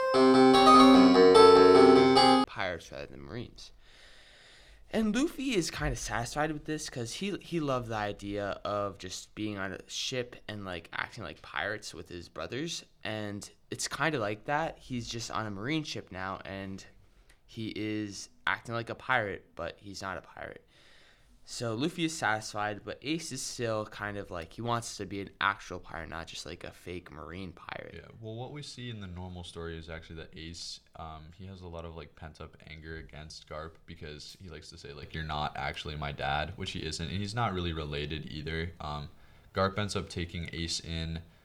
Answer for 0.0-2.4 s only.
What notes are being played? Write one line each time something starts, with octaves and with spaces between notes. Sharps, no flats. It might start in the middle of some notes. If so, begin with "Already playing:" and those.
Already playing: C5
C3
C3
C3 C#5
D#5
C3
C#5
F#2
F#2
F#2 A4
F#2
C3
C3
C3 G#4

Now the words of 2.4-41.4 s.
pirates rather than Marines. And Luffy is kind of satisfied with this because he he loved the idea of just being on a ship and like acting like pirates with his brothers, and it's kind of like that. He's just on a marine ship now, and he is acting like a pirate, but he's not a pirate. So Luffy is satisfied, but Ace is still kind of like he wants to be an actual pirate, not just like a fake marine pirate. yeah. Well, what we see in the normal story is actually that Ace, um, he has a lot of like pent up anger against Garp because he likes to say like you're not actually my dad, which he isn't, and he's not really related either. Um, Garp ends up taking Ace in,